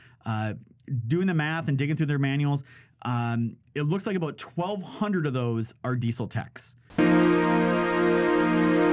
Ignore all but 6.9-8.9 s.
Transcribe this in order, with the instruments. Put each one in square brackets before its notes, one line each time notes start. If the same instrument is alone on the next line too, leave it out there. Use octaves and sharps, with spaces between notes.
[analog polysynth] F3 A#3 D#4